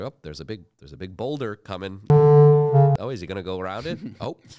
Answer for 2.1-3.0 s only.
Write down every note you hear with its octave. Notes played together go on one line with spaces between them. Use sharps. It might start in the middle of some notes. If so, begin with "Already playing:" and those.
Already playing: D3
C#3